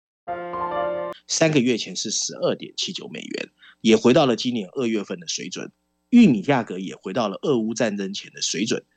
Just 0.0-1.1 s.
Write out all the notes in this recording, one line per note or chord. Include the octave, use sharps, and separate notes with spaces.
F3 F5
C6
A5
D5
F5